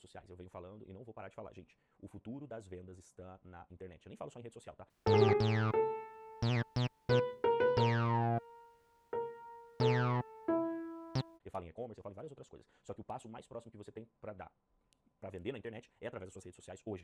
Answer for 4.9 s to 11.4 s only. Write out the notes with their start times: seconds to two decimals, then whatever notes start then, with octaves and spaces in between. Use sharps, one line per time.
5.06 G#2 A4
5.14 G#4
5.18 A2 G4
5.28 G#2 G#4
5.40 A2
5.74 A4
6.42 A#2
6.50 B2
6.56 A#2
6.76 B2
7.09 B2 B4
7.44 A#4
7.60 B4
7.77 A#2 A#4
9.13 A#4
9.80 B2 A4
10.48 E4
11.15 C3